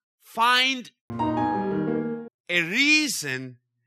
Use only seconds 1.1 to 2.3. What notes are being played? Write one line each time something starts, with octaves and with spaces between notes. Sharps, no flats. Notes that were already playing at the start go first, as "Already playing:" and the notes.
Already playing: A#2
D#4 A#5
B1 G#5
G3
D#3
A#3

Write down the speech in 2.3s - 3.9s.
a reason